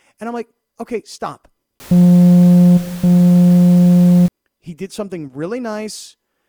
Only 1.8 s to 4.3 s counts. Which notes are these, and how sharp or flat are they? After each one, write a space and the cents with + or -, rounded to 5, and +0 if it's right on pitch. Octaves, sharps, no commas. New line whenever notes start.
F3 +25
F3 +25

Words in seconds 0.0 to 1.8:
And I'm like, okay, stop.